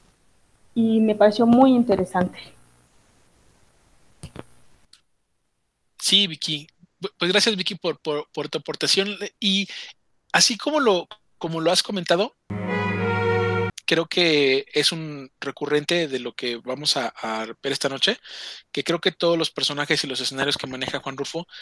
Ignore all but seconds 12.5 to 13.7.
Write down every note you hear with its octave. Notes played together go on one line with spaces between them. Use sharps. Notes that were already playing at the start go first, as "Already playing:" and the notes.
Already playing: G#2 F#3
G#4 B4
G#2 F#3 F#4 A#4